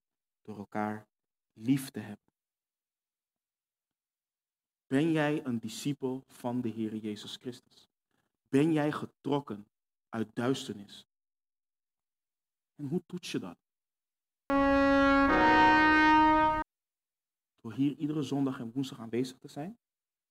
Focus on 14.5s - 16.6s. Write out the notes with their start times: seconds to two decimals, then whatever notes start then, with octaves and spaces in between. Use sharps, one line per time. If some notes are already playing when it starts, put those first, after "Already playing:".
Already playing: C#4
15.29 A#2 F#3 B3 D#4